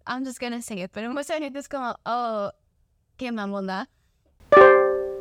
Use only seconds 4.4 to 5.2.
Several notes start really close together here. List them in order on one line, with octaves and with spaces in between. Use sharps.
D5 G4 C5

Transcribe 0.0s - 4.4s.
I'm just gonna say it. Pero mucha gente es como, oh, qué mamona.